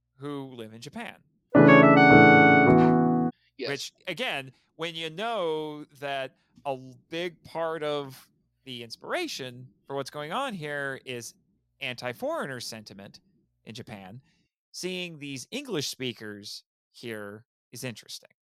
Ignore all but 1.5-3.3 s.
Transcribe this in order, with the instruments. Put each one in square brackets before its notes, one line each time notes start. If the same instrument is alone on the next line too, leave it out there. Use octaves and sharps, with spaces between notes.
[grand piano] C#3 E3 A3 D4 [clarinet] B4
[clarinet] C#5
E5
F#5
[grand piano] C#3 E3 A3 D4
E3 B3 F#4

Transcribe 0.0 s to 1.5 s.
who live in Japan.